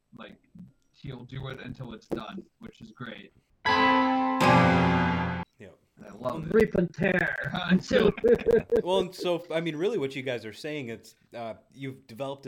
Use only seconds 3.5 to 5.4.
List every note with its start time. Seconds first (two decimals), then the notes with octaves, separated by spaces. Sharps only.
3.66 C4 A4 B5 G#6
4.41 G1 F2 B2 F3 G3 G#4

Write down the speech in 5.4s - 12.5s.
Yep. And I love it. Rip and tear. Until well, and so I mean, really, what you guys are saying it's uh, you've developed